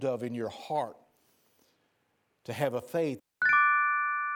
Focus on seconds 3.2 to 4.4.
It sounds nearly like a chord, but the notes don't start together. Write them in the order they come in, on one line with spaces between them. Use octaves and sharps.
F#6 A6 D7 D6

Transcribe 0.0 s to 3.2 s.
of in your heart to have a faith